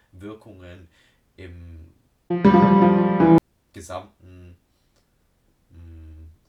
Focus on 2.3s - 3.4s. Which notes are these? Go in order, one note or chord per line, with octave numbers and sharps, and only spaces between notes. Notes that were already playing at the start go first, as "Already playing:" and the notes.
Already playing: F3
G3
F3
G3
F3
E3